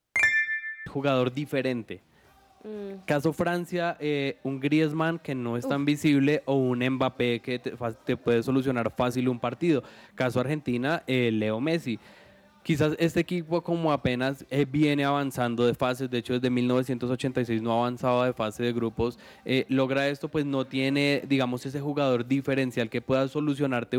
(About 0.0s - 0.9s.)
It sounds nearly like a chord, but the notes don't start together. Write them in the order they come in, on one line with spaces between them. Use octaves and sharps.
C7 D7 A6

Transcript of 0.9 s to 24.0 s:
jugador diferente. Mm. Caso Francia, eh, un Griezmann que no es tan visible o un Mbappé que te, puede solucionar fácil un partido. Caso Argentina, eh, Leo Messi. Quizás este equipo como apenas eh, viene avanzando de fases, de hecho desde 1986 no avanzaba de fase de grupos, eh, logra esto pues no tiene digamos ese jugador diferencial que pueda solucionarte